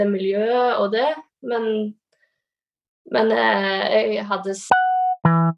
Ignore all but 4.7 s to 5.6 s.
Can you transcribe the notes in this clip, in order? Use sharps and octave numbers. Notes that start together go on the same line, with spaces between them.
F#5
E3